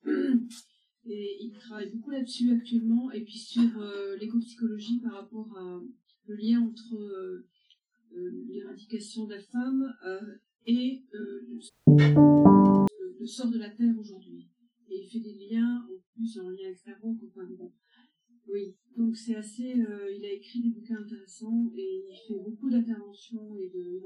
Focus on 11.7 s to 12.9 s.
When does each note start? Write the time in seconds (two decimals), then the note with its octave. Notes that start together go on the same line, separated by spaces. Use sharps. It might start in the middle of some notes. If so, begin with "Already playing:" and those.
11.87 D3
12.16 D4
12.45 G3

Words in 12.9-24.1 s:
le, sort de la Terre aujourd'hui. Et il fait des liens, en plus en lien avec Starbuck, enfin bon. Oui, donc c'est assez. euh, il a écrit des bouquins intéressants et il fait beaucoup d'interventions et de, il